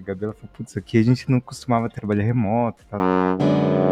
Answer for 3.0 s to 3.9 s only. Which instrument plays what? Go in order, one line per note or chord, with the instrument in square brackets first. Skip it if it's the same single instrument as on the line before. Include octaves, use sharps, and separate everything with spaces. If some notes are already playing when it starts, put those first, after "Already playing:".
Already playing: [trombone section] F#2
[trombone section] F#2 [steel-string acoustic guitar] D3 G#3 B3 D4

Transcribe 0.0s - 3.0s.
a Gabriela falou, putz, aqui a gente não costumava trabalhar remoto, tá?